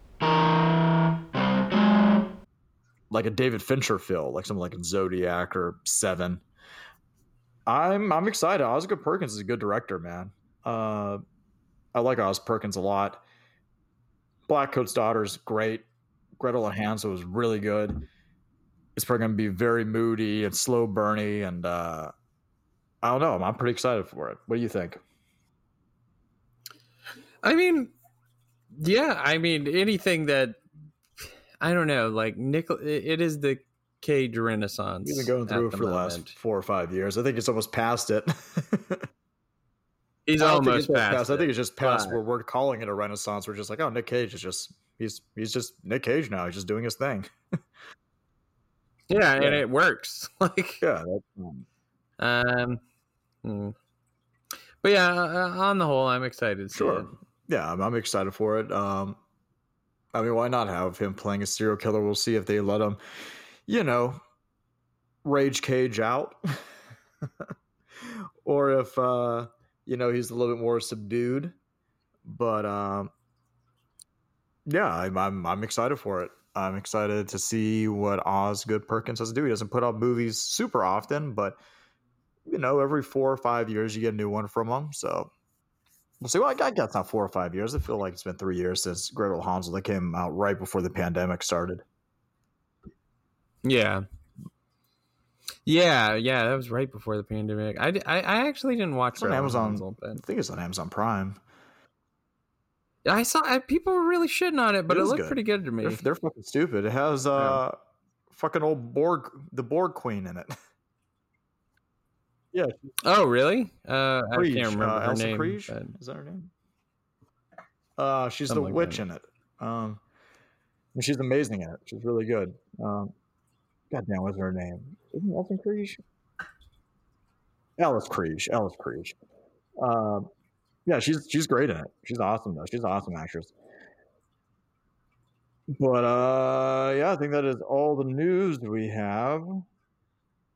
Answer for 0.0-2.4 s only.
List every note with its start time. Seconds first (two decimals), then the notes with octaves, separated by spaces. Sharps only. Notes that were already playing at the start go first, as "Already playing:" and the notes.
0.22 E3 A#4
1.35 C3 G3
1.72 F#3 G#3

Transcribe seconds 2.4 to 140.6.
like a David Fincher feel, like something like Zodiac or Seven. I'm I'm excited. Osgood Perkins is a good director, man. Uh, I like Oz Perkins a lot. Blackcoat's Daughter is great. Gretel and Hansel was really good. It's probably going to be very moody and slow burny, and uh, I don't know. I'm pretty excited for it. What do you think? I mean, yeah, I mean anything that I don't know, like Nickel. It, it is the Cage Renaissance. We've been going through it for the last four or five years. I think it's almost past it. He's I don't think almost it's past. I think it's just past where we're calling it a renaissance. We're just like, oh, Nick Cage is just he's he's just Nick Cage now. He's just doing his thing. yeah, and it works. Like, Yeah, that's, um, hmm. but yeah, uh, on the whole, I'm excited. Sure. Yeah, I'm, I'm excited for it. Um, I mean, why not have him playing a serial killer? We'll see if they let him, you know, rage Cage out, or if uh, you know he's a little bit more subdued. But um, yeah, I'm, I'm I'm excited for it. I'm excited to see what Osgood Perkins has to do. He doesn't put out movies super often, but you know, every four or five years you get a new one from him. So we'll see. Well, I guess it's not four or five years. I feel like it's been three years since Gretel Hansel that came out right before the pandemic started. Yeah. Yeah, yeah, that was right before the pandemic. I, I, I actually didn't watch It's on Red Amazon. Hansel, I think it's on Amazon Prime. I saw I, people were really shitting on it, but It it, is looked good. pretty good to me. They're, they're fucking stupid. It has uh, fucking old Borg, the Borg Queen in it. yeah, Oh, really? Uh, I can't remember uh, her Elsa name. But- Is that her name? Uh, she's Something the like witch that. in it. Um, and she's amazing in it. She's really good. Um, God damn, what's her name? Isn't Elsa Krige? Alice Krige. Alice Krige. Um, yeah, she's she's great in it. She's awesome though. She's an awesome actress. But uh, yeah, I think that is all the news we have.